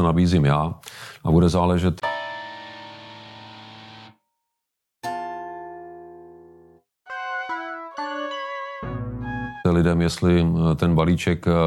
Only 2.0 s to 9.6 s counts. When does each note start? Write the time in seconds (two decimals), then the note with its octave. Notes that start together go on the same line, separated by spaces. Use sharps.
2.03 A2 D#4 D5 E5 G#5 A#5 B5
5.03 E2 F4 A5
7.10 C5 F#5
7.49 E4
7.97 D4 C#5 F#6
8.31 B5
8.83 A1 B2
9.23 G#5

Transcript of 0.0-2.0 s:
nabízím já a bude záležet